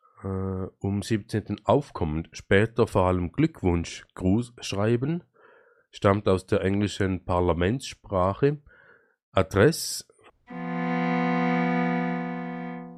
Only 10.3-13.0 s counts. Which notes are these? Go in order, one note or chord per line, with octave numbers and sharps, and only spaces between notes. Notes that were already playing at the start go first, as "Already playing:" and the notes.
F3 B3